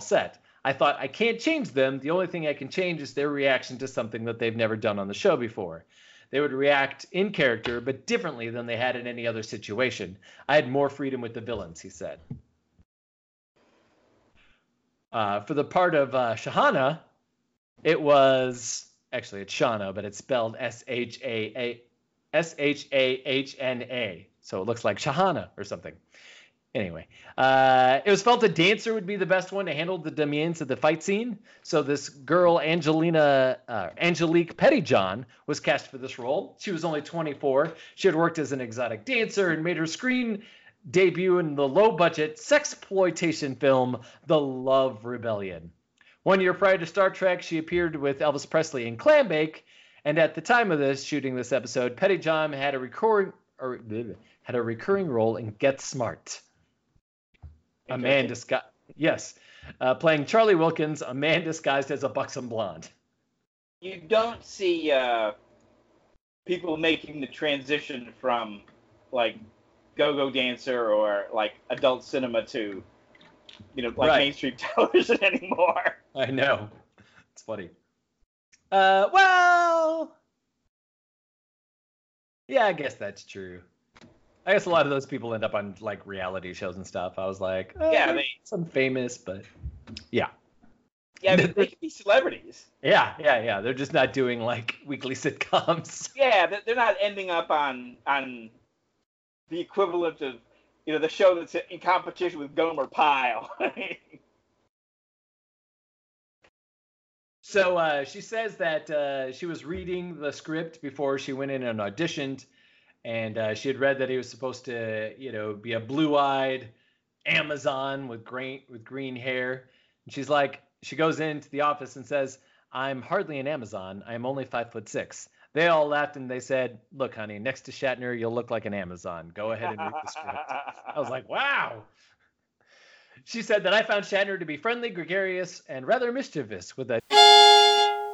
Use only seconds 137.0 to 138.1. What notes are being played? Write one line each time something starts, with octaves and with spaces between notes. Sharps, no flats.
G#4 F5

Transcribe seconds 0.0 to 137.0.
set. I thought I can't change them. The only thing I can change is their reaction to something that they've never done on the show before. They would react in character, but differently than they had in any other situation. I had more freedom with the villains, he said. Uh, for the part of uh, Shahana, it was actually it's Shana, but it's spelled S H A A S H A H N A, so it looks like Shahana or something. Anyway, uh, it was felt a dancer would be the best one to handle the demands of the fight scene. So this girl, Angelina uh, Angelique Pettyjohn, was cast for this role. She was only 24. She had worked as an exotic dancer and made her screen debut in the low-budget sexploitation film The Love Rebellion. One year prior to Star Trek, she appeared with Elvis Presley in Clambake, and at the time of this shooting this episode, Pettyjohn had a recurring had a recurring role in Get Smart a man disguised yes. Uh, playing charlie wilkins a man disguised as a buxom blonde. You don't see uh, people making the transition from like go-go dancer or like adult cinema to you know like Right. mainstream television anymore. i know. It's funny. Uh well yeah i guess that's true i guess a lot of those people end up on like reality shows and stuff. I was like oh, Yeah, some famous but yeah. Yeah, I mean, they could be celebrities. yeah yeah yeah. They're just not doing like weekly sitcoms. Yeah, they- they're not ending up on on the equivalent of you know the show that's in competition with Gomer Pyle. So uh, she says that uh, she was reading the script before she went in and auditioned, and uh, she had read that he was supposed to, you know, be a blue-eyed Amazon with green with green hair. And she's like, she goes into the office and says, "I'm hardly an Amazon. I'm only five foot six. They all laughed and they said, "Look, honey, next to Shatner, you'll look like an Amazon. Go ahead and read the script." I was like, wow. She said that I found Shatner to be friendly, gregarious, and rather mischievous, with a